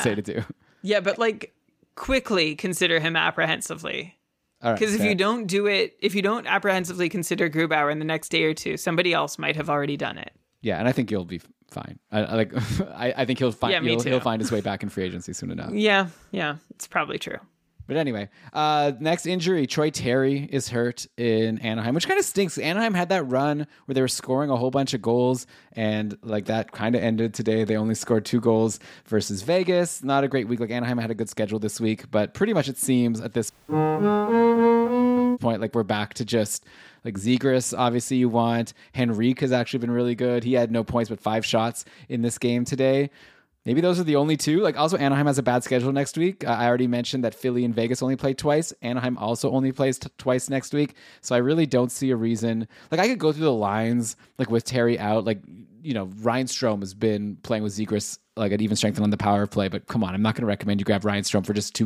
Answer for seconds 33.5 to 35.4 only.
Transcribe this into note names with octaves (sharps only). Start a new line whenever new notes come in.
D#3
G#3
A#3
A#3
B3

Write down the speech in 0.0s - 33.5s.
would say to do. Yeah, but like quickly consider him apprehensively. Because right, if you don't do it, if you don't apprehensively consider Grubauer in the next day or two, somebody else might have already done it. Yeah, and I think he'll be fine. I, I like. I, I, think he'll find. Yeah, he'll, he'll, find his way back in free agency soon enough. Yeah, yeah, it's probably true. But anyway, uh, next injury, Troy Terry is hurt in Anaheim, which kind of stinks. Anaheim had that run where they were scoring a whole bunch of goals, and like that kind of ended today. They only scored two goals versus Vegas. Not a great week. Like Anaheim had a good schedule this week, but pretty much it seems at this